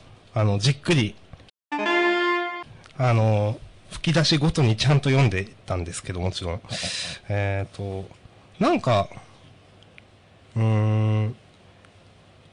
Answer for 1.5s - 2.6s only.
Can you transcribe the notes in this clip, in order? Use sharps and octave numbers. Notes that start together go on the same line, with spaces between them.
D4
G#3
F4